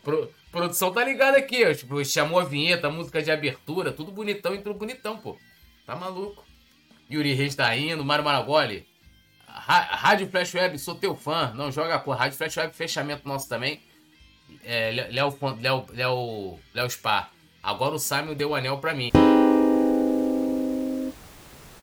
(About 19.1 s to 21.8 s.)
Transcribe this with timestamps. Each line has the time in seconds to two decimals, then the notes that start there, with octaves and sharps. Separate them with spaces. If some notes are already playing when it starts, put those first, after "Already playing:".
19.15 C4 D#4 G4 G#4 B4